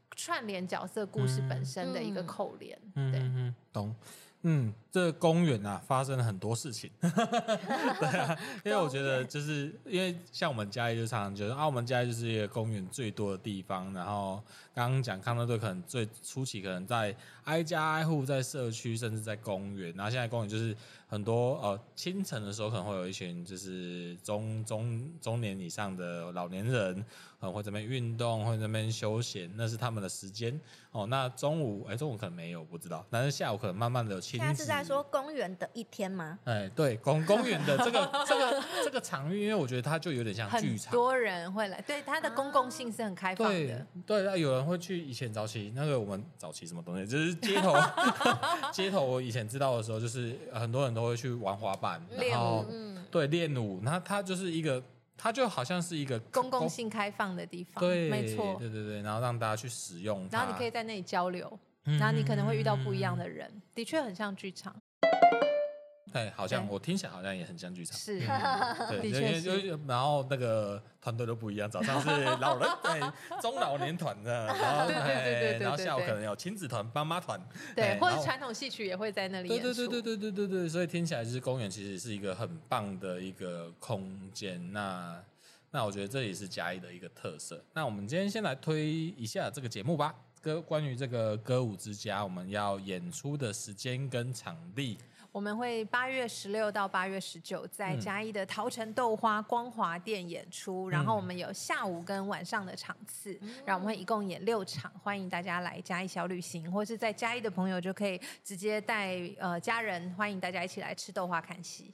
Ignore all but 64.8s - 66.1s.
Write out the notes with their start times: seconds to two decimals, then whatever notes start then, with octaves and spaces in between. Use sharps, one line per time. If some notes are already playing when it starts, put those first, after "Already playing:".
65.03 E5
65.13 F#5
65.22 F5
65.32 A#4
65.42 D5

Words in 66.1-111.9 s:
对，好像我听起来好像也很像剧场。是，对， 的确就。然后那个团队都不一样，早上是老人对中老年团的，然后对对对对对，然后下午可能有亲子团、妈妈团，对，或者传统戏曲也会在那里演出。对对对对对对对，所以听起来就是公园其实是一个很棒的一个空间。那那我觉得这也是嘉义的一个特色。那我们今天先来推一下这个节目吧。歌关于这个歌舞之家，我们要演出的时间跟场地。我们会八月十六到八月十九在嘉义的桃城豆花光华店演出，嗯、然后我们有下午跟晚上的场次，嗯、然后我们会一共演六场，欢迎大家来嘉义小旅行，或是在嘉义的朋友就可以直接带呃家人，欢迎大家一起来吃豆花看戏。